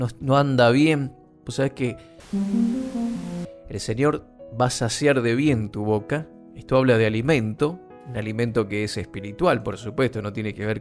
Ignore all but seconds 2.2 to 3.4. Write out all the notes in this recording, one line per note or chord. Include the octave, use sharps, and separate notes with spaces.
G3
A#3
C4
A#3
F3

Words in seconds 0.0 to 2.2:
no, anda bien, pues sabes que